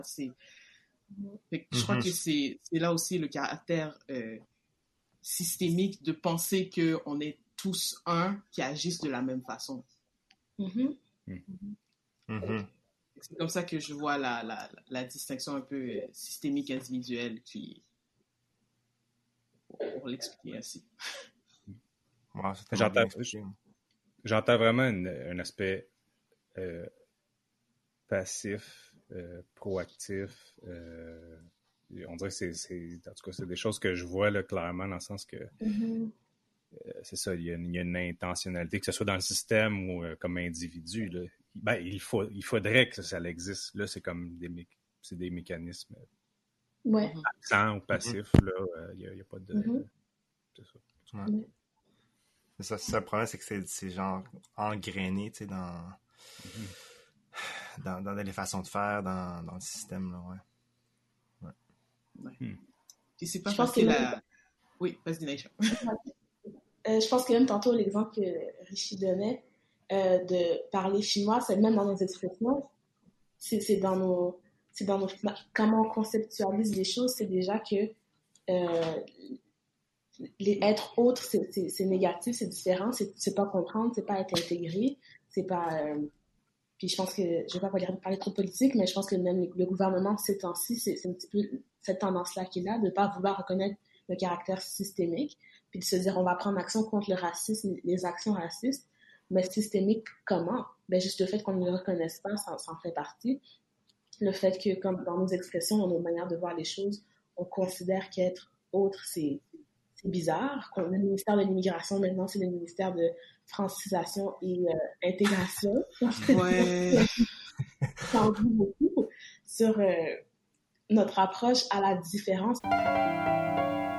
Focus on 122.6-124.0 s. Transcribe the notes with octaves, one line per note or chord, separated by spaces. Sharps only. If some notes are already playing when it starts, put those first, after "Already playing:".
G2 G5
F5
E5
G2 C#5 F5
E5 G5
E3
E3 E5 G5
G2
C#5 F5
G2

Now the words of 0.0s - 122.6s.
C'est, je crois Mhm. que c'est, c'est là aussi le caractère euh, systémique de penser que on est tous un qui agissent de la même façon. Mhm. Mhm. C'est comme ça que je vois la, la, la distinction un peu euh, systémique individuelle qui, pour l'expliquer ainsi. J'entends- vraiment une- un aspect euh, passif, euh, proactif. euh, on dirait que c'est, c'est- en tout cas, c'est des choses que je vois là, clairement dans le sens que. C'est ça, il y, a, une intentionnalité, que ce soit dans le système ou comme individu. Là. Ben, il, faut, il faudrait que ça, existe. Là, c'est comme des, c'est des mécanismes ouais. absents ou passifs. Là, il n'y a, pas de... Mm-hmm. C'est ça. Ça, ça, le problème, c'est que c'est genre engrainé, tu sais, dans, dans, dans les façons de faire, dans, dans le système, là, ouais. ouais. Hmm. c'est pas je facile à... Oui, vas-y. euh, je pense que même tantôt, l'exemple que Richie donnait, euh, de parler chinois, c'est même dans nos expressions, c'est dans nos... C'est dans nos... Comment on conceptualise les choses, c'est déjà que euh, être autre, c'est négatif, c'est différent, c'est pas comprendre, c'est pas être intégré, c'est pas. Euh, puis je pense que je vais pas parler trop politique, mais je pense que même le gouvernement ces temps-ci, c'est un petit peu cette tendance-là qu'il a de pas vouloir reconnaître le caractère systémique, puis de se dire on va prendre action contre le racisme, les actions racistes, mais systémique comment? Ben juste le fait qu'on ne le reconnaisse pas, ça, ça en fait partie. Le fait que comme dans nos expressions, dans nos manières de voir les choses, on considère qu'être autre, c'est bizarre. Le ministère de l'immigration, maintenant, c'est le ministère de francisation et euh, intégration. Ouais. Ça en dit beaucoup sur euh, notre approche à la différence.